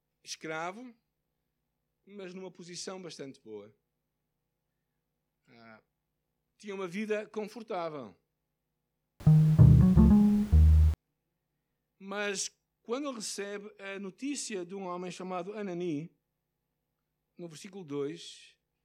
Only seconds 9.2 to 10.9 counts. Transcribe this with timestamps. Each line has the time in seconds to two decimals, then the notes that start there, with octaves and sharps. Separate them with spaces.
9.27 D#3
9.59 D2 G2 B2 D#3
9.82 F#3
9.96 C#2 F3 A3
10.10 G#3
10.52 D#2